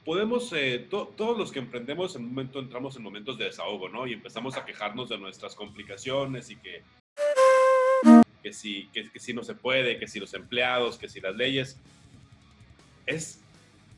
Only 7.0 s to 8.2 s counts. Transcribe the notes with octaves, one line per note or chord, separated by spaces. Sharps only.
D5
C5
A#3 D#4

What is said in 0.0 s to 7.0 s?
Podemos, eh, todos los que emprendemos en un momento entramos en momentos de desahogo, ¿no? Y empezamos a quejarnos de nuestras complicaciones y que,